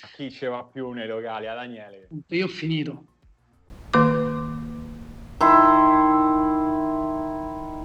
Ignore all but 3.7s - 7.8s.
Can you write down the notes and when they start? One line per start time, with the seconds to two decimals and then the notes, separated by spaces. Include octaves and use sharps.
3.93 D#3 A#3 D6
5.41 D#3 E4 C6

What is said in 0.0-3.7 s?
chi ci va più nei locali, a Daniele? Io ho finito